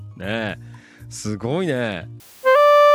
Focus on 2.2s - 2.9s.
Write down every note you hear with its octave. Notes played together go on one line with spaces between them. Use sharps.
C5
D5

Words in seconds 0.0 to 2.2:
ね。すごいね。